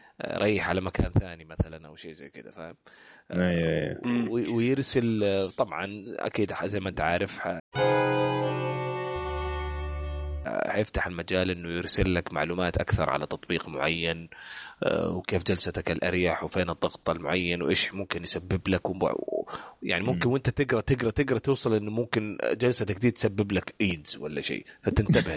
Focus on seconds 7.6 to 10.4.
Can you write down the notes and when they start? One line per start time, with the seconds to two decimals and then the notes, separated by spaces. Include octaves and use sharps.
7.75 C3 F3 D#4 G#4 B4 F#5 G5
8.44 D4 F#4
9.15 D2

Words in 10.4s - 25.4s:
حيفتح المجال إنه يرسل لك معلومات أكثر على تطبيق معين آه، وكيف جلستك الأريح وفين الضغط المعين وإيش ممكن يسبب لك يعني ممكن مم. وأنت تقرأ تقرأ تقرأ توصل إنه ممكن جلستك دي تسبب لك إيدز ولا شيء فتنتبه